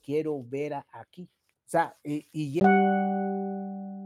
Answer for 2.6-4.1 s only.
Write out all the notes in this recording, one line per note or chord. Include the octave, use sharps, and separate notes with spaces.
G3 F#5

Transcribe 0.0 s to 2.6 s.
quiero ver aquí. O sea, y,